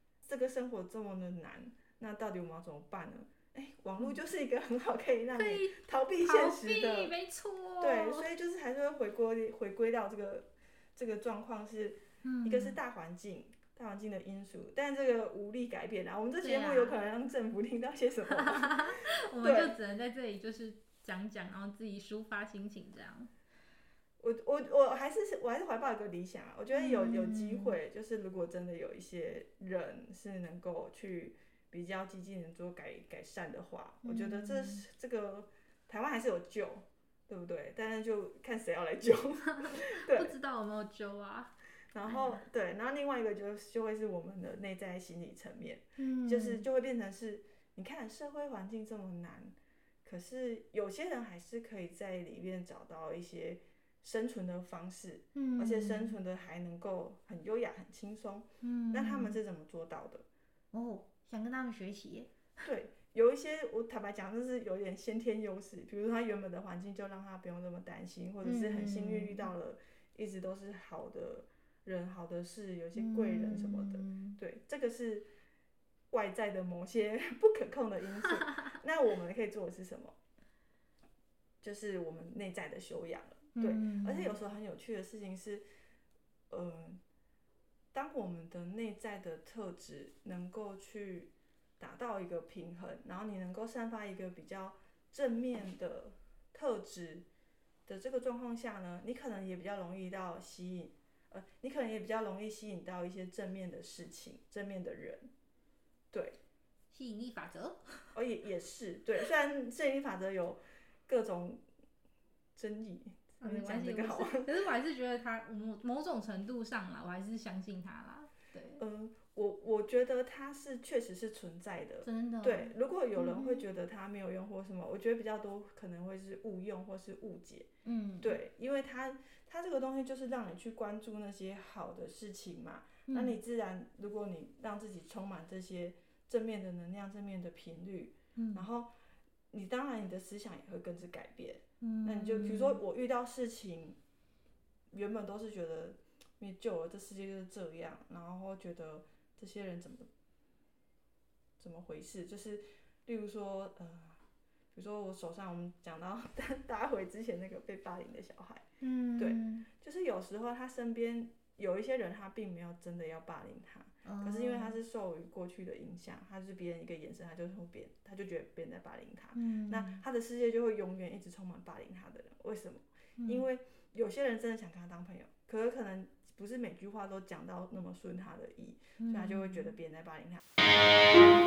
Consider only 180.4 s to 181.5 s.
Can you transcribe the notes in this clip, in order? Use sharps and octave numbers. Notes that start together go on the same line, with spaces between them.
G#3 D#4
F4